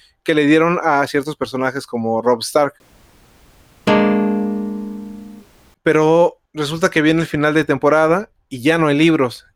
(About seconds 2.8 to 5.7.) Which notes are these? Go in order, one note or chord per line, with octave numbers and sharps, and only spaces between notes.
G#3 A#3 D4